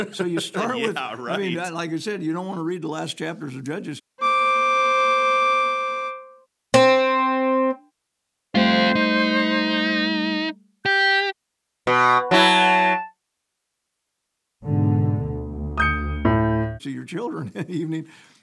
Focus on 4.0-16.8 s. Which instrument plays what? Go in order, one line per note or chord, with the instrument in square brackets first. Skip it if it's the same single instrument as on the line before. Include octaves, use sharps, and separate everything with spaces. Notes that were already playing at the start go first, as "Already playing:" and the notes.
[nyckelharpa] C5 D6
[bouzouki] C4
[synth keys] G3 A3 [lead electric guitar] C4 F4 [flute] C5
[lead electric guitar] D#4
[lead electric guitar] G4 [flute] G6
[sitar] B2
[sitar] F#3 E4 [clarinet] A5
[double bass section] G#2 B2 D3
D2
[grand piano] D#6 G6 C#7
A2